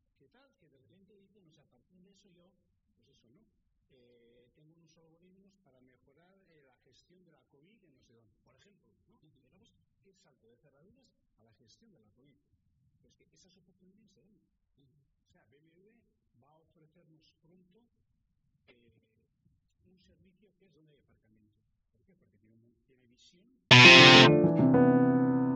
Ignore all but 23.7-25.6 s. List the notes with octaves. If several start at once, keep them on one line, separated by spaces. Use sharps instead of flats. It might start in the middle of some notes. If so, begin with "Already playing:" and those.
B2
C3 F3
D3
A3
D4
E3
C3
B3